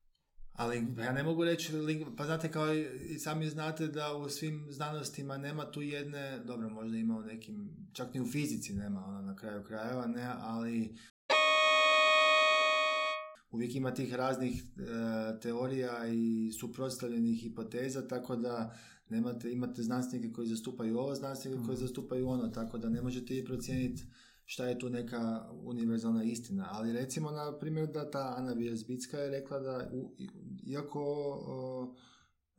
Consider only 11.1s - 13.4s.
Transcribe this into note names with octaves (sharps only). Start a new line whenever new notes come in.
D#5 C#6